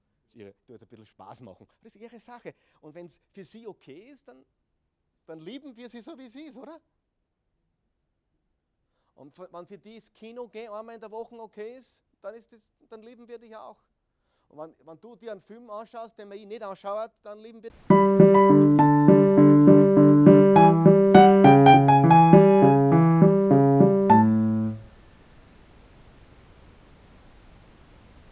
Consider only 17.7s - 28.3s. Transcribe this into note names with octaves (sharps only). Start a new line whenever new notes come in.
G3 B5
G3
B5
D3
D3 A5
G3
D3
G3
D3
G3
E3 G#5
G3
G3 F#5
C#3 G5
G5
C#3
G#5
E3
G#5
G3
C#3
E3
G3
C#3
G3
A2 A5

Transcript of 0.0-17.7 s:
Das ihre, du ein bisschen Spaß machen. Das ist ihre Sache. Und wenn es für sie okay ist, dann, dann lieben wir sie so, wie sie ist, oder? Und wenn für die das Kino gehen einmal in der Woche okay ist, dann, ist das, dann lieben wir dich auch. Und wenn, wenn du dir einen Film anschaust, den man nicht anschaut, dann lieben wir